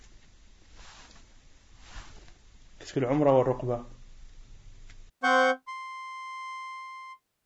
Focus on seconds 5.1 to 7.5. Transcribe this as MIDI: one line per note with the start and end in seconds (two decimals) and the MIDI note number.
5.23 5.50 60
5.23 5.50 72
5.23 5.50 78
5.23 5.50 85
5.23 5.50 91
5.68 7.12 84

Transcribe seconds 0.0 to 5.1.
Qu'est-ce que l'Umra wa Ruqba